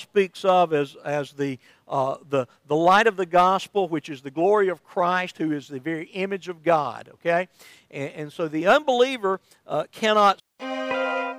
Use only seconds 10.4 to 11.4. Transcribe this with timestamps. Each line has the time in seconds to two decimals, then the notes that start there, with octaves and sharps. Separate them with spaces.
10.59 C4 C5 D#5 G5
10.91 B4 F5